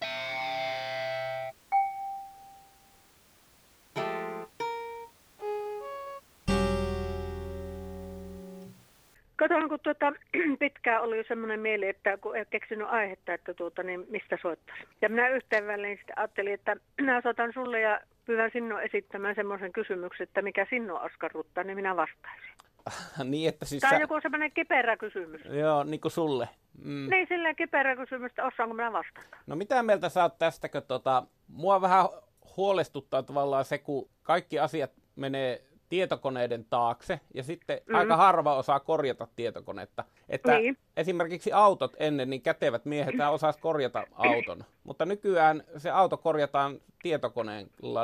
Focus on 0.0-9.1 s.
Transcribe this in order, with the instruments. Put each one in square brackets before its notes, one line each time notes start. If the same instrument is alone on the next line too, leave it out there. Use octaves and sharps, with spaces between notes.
[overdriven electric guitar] E5 G5
[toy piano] G5
[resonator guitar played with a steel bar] F3 G#3 A3 G4
A#4
[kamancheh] G#4
C#5
[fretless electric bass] E1 G3 [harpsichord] F#3 C#4 G4